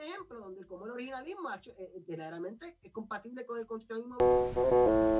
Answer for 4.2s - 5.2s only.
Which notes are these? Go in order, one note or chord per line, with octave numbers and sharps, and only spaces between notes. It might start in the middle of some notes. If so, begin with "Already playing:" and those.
Already playing: B2
B2
C3
B2
A2